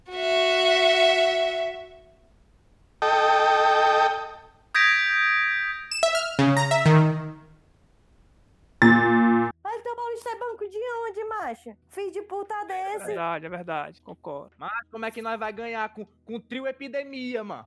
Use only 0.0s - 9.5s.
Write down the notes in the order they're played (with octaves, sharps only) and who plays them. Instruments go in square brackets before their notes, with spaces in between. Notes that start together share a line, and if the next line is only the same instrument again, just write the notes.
[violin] F#4 E5
[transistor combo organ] A4 D#5 G5
[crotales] D#6 G6 G#6 A#6 B6 D7
[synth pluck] E7
E5
F6
C#3
A#5
E5
D#3
[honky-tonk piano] A#2 A6